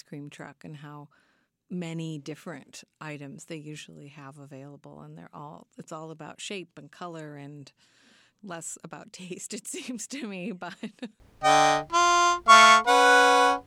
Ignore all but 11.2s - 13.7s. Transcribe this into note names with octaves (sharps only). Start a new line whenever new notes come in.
D3 D#5 G5
F4
A3 F5 C#6
C#4 B4 F#5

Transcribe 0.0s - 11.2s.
cream truck and how many different items they usually have available and they're all it's all about shape and color and less about taste, it seems to me. But